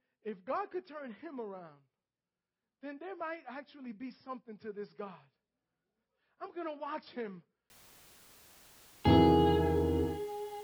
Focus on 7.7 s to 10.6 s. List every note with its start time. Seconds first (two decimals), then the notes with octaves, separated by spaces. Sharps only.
9.05 E2 C3 D#3 E3 F#3 G#4